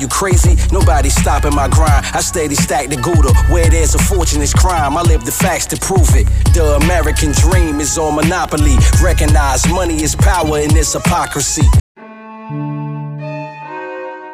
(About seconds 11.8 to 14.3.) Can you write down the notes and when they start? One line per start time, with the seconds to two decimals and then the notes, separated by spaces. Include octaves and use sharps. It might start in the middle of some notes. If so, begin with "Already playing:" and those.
11.97 A3
12.49 D3
13.19 D#5 A5
13.65 D#4 F#4 C5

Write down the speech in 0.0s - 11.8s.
You crazy? Nobody stopping my grind. I steady stack the Gouda. Where there's a fortune, it's crime. I live the facts to prove it. The American dream is on monopoly. Recognize money is power in this hypocrisy.